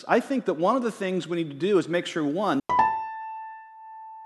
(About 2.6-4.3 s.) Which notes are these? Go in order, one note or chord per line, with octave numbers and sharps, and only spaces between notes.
B5
A5